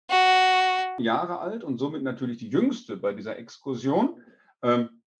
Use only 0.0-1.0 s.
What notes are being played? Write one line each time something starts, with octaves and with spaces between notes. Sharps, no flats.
F#4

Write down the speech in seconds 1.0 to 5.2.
Jahre alt und somit natürlich die jüngste bei dieser Exkursion. Ähm,